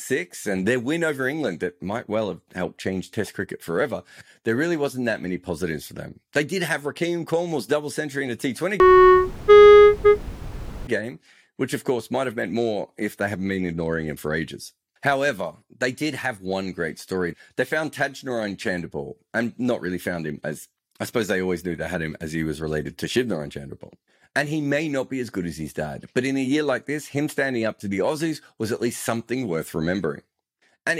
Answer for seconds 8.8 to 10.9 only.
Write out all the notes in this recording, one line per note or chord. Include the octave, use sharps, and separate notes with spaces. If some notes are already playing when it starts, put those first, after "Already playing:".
Already playing: F#4
G#4
G#4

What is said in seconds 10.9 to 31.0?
game, which of course might have meant more if they hadn't been ignoring him for ages. However, they did have one great story. They found Tagenarine Chanderpaul and not really found him as I suppose they always knew they had him as he was related to Shivnarine Chanderpaul. And he may not be as good as his dad, but in a year like this, him standing up to the Aussies was at least something worth remembering. And